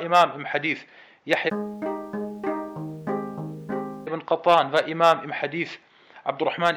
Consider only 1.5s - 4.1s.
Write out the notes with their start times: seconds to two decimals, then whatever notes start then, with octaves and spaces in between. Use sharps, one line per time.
1.51 G#3
1.82 D#4 G4
2.13 G#3
2.44 D#4 G4
2.76 D#3
3.07 G#3 C4 G4
3.38 D#3
3.69 G#3 C4 G4